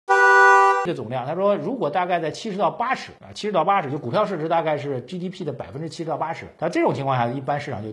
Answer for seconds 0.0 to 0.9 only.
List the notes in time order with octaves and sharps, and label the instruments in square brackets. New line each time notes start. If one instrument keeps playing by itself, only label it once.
[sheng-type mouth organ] G4 B4